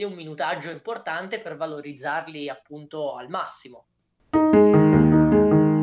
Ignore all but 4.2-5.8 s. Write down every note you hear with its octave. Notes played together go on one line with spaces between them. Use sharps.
D#4
G#3
D#3
D#2
D#4
G#3
D#3